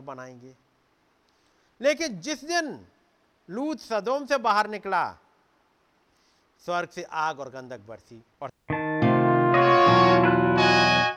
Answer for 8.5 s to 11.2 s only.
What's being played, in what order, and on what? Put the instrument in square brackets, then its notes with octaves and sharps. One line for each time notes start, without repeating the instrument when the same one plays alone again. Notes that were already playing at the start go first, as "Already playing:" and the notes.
[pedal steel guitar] D#3 A5
[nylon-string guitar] C3 A3 F5 [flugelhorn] F4
[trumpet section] A#3 C#5 [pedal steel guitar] F#4 D#5
[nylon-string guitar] E2 B2 F#3
[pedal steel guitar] E4 B4 F#6
[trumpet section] F#4 D#5 G#5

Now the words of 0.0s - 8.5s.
बनाएँगे। लेकिन जिस दिन लूत सदोम से बाहर निकला, स्वर्ग से आग और गंधक बरसी और